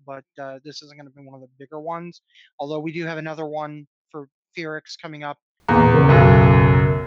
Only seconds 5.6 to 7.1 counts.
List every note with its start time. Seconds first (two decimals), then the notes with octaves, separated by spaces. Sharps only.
5.68 E2 A#2 A#5
5.90 D#2 C#3 A#4
6.09 B1 F#2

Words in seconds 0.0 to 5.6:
But uh, this isn't going to be one of the bigger ones. Although we do have another one for Felix coming up